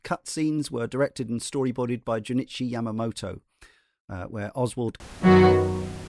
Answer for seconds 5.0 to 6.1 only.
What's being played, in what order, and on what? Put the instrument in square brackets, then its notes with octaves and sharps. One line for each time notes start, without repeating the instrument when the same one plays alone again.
[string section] F#2 D#3 F#3 B3 F#4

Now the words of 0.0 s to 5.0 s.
cutscenes were directed and storyboarded by Junichi Yamamoto, uh, where Oswald